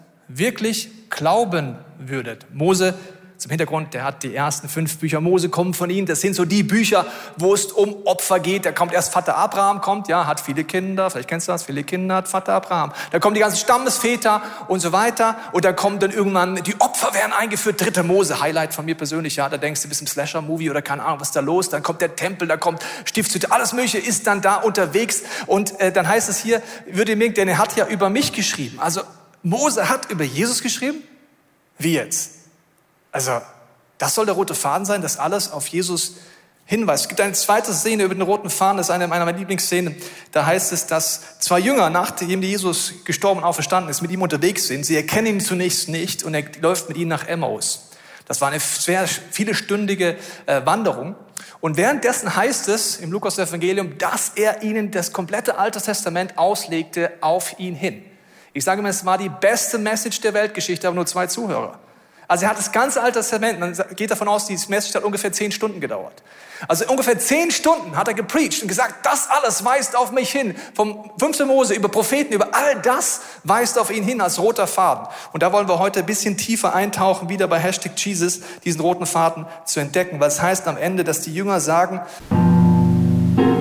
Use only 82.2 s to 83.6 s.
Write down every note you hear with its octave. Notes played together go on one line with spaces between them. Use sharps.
G2 B2 F3
C4 F4 F#4 G#4 A#4